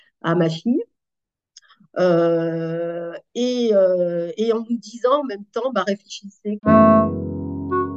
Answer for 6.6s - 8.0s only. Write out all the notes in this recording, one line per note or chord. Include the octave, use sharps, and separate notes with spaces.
F#2 C#3 E3 G#3 A3 B3
F#4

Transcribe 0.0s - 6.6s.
à ma fille. Euh, et, euh, et, en nous disant en même temps, bah, réfléchissez.